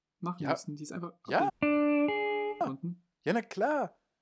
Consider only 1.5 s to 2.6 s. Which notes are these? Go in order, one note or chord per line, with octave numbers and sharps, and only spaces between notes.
D4
G#4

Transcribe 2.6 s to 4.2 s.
konnten? Ja, na klar.